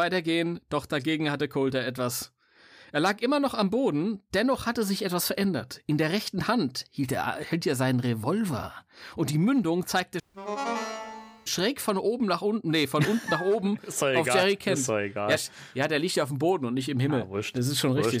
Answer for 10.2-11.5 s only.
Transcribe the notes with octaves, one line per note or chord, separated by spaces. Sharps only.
G3
G#3
C#4
A#3
A3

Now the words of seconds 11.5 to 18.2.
schräg von oben nach unten, nee, von unten nach oben Ist doch auf egal. Jerry Kent. Ist doch egal. Ja, ja, der liegt ja auf dem Boden und nicht im Himmel. Ja, wurscht. Das ist schon richtig.